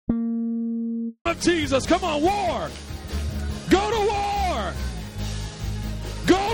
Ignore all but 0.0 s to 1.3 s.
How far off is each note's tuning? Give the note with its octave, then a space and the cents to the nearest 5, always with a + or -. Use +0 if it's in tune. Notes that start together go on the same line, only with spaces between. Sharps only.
A#3 -20